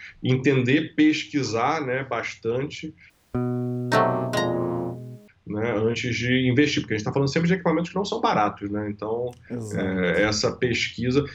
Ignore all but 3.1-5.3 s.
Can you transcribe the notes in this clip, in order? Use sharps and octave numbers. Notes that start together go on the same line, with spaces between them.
B2
F#2 C3 F#3 A3 D#4
F2 A#2 G#3 A#5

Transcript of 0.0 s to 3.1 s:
entender, pesquisar né, bastante